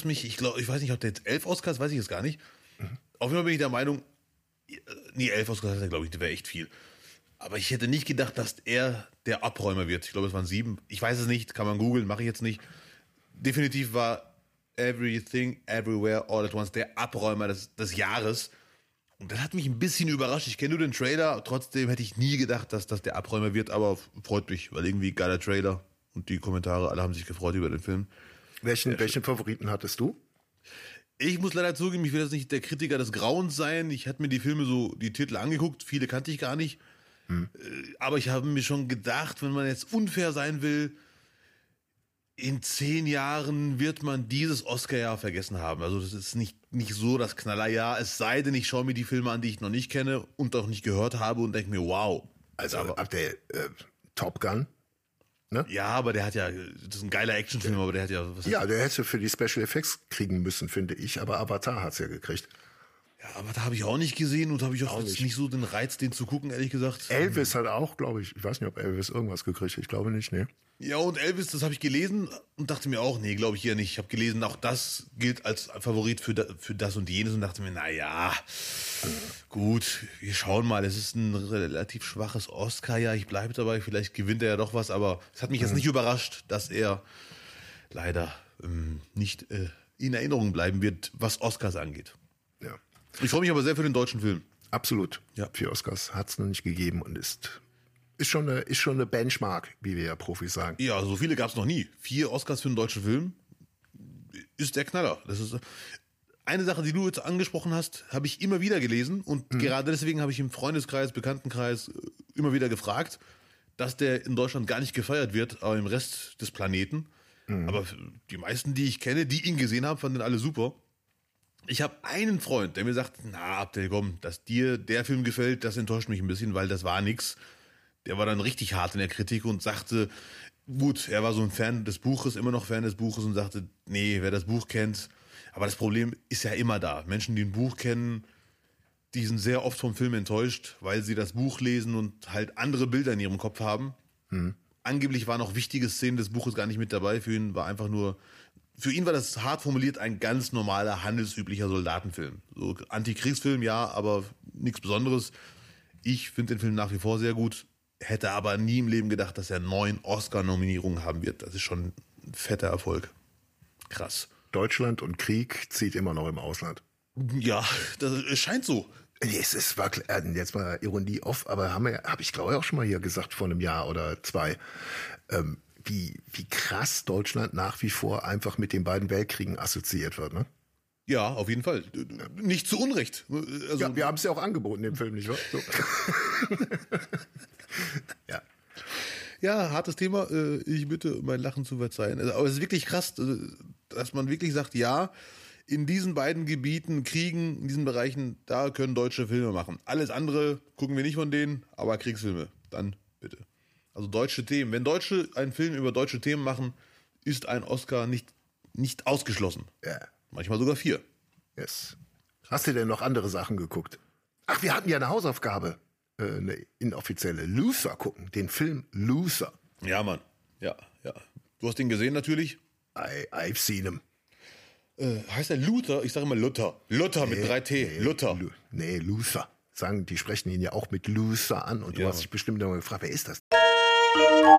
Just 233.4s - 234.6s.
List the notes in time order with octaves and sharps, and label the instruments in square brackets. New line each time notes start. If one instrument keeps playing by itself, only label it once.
[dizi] A#4 [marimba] E5 G#6
[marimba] D#4 D#5
[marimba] G5 A5 C#6 [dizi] G#6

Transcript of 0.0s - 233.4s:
mich, ich glaube, ich weiß nicht, ob der jetzt elf Oscars, weiß ich jetzt gar nicht. Auf jeden Fall bin ich der Meinung, äh, nee, elf Oscars hat er, glaube ich, das wäre echt viel. Aber ich hätte nicht gedacht, dass er der Abräumer wird. Ich glaube, es waren sieben. Ich weiß es nicht, kann man googeln, mache ich jetzt nicht. Definitiv war Everything, Everywhere, All at Once der Abräumer des, des Jahres. Und das hat mich ein bisschen überrascht. Ich kenne nur den Trailer, trotzdem hätte ich nie gedacht, dass das der Abräumer wird, aber freut mich, weil irgendwie geiler Trailer und die Kommentare, alle haben sich gefreut über den Film. Welchen, welchen Favoriten hattest du? Ich muss leider zugeben, ich will jetzt nicht der Kritiker des Grauens sein. Ich hatte mir die Filme so, die Titel angeguckt, viele kannte ich gar nicht. Äh, Aber ich habe mir schon gedacht, wenn man jetzt unfair sein will, in zehn Jahren wird man dieses Oscar-Jahr vergessen haben. Also das ist nicht, nicht so das Knallerjahr. Es sei denn, ich schaue mir die Filme an, die ich noch nicht kenne und auch nicht gehört habe und denke mir, wow. Also, ab der äh, Top Gun. Ja, aber der hat ja, das ist ein geiler Actionfilm, aber der hat ja, was Ja, der hätte für die Special Effects kriegen müssen, finde ich. Aber Avatar hat's ja gekriegt. Ja aber da habe ich auch nicht gesehen und habe ich auch, Auch jetzt nicht. nicht so den Reiz, den zu gucken, ehrlich gesagt. Elvis hat auch, glaube ich, ich weiß nicht, ob Elvis irgendwas gekriegt hat. Ich glaube nicht, ne? Ja, und Elvis, das habe ich gelesen und dachte mir auch, nee, glaube ich eher nicht. Ich habe gelesen, auch das gilt als Favorit für, da, für das und jenes und dachte mir, na ja, gut, wir schauen mal. Es ist ein relativ schwaches Oscar-Jahr. Ich bleibe dabei, vielleicht gewinnt er ja doch was, aber es hat mich jetzt nicht überrascht, dass er leider ähm, nicht äh, in Erinnerung bleiben wird, was Oscars angeht. Ja. Ich freue mich aber sehr für den deutschen Film. Absolut. Ja. Vier Oscars hat's noch nicht gegeben und ist, ist schon eine, ist schon eine Benchmark, wie wir ja Profis sagen. Ja, so viele gab es noch nie. Vier Oscars für einen deutschen Film ist der Knaller. Das ist eine Sache, die du jetzt angesprochen hast, habe ich immer wieder gelesen und gerade deswegen habe ich im Freundeskreis, Bekanntenkreis äh, immer wieder gefragt, dass der in Deutschland gar nicht gefeiert wird, aber im Rest des Planeten. Aber die meisten, die ich kenne, die ihn gesehen haben, fanden ihn alle super. Ich habe einen Freund, der mir sagt, na, Abdel, komm, dass dir der Film gefällt, das enttäuscht mich ein bisschen, weil das war nix. Der war dann richtig hart in der Kritik und sagte, gut, er war so ein Fan des Buches, immer noch Fan des Buches und sagte, nee, wer das Buch kennt, aber das Problem ist ja immer da. Menschen, die ein Buch kennen, die sind sehr oft vom Film enttäuscht, weil sie das Buch lesen und halt andere Bilder in ihrem Kopf haben. Angeblich waren auch wichtige Szenen des Buches gar nicht mit dabei. Für ihn war einfach nur, für ihn war das hart formuliert ein ganz normaler, handelsüblicher Soldatenfilm. So Antikriegsfilm, ja, aber nichts Besonderes. Ich finde den Film nach wie vor sehr gut, hätte aber nie im Leben gedacht, dass er neun Oscar-Nominierungen haben wird. Das ist schon ein fetter Erfolg. Krass. Deutschland und Krieg zieht immer noch im Ausland. Ja, das es scheint so. Es ist war, äh, jetzt mal Ironie off, aber haben wir, habe ich glaube ich auch schon mal hier gesagt vor einem Jahr oder zwei, ähm, wie wie krass Deutschland nach wie vor einfach mit den beiden Weltkriegen assoziiert wird, ne? Ja, auf jeden Fall. Nicht zu Unrecht. Also, Ja, wir haben es ja auch angeboten im Film, nicht wahr? So. ja. Ja, hartes Thema. Äh, Ich bitte mein Lachen zu verzeihen. Also, Aber es ist wirklich krass, äh, dass man wirklich sagt, ja, in diesen beiden Gebieten, Kriegen, in diesen Bereichen, da können deutsche Filme machen. Alles andere gucken wir nicht von denen, aber Kriegsfilme, dann bitte. Also deutsche Themen. Wenn Deutsche einen Film über deutsche Themen machen, ist ein Oscar nicht, nicht ausgeschlossen. Ja. Manchmal sogar vier. Yes. Hast du denn noch andere Sachen geguckt? Ach, wir hatten ja eine Hausaufgabe, äh, eine inoffizielle. Luther gucken, den Film Luther. Ja, Mann. Ja, ja. Du hast ihn gesehen natürlich. I, I've seen him. Äh, heißt er Luther? Ich sage immer Luther. Luther mit 3T. Nee, Luther. Lu- Nee, Luther. Sagen, die sprechen ihn ja auch mit Luther an und du Ja. hast dich bestimmt immer gefragt, wer ist das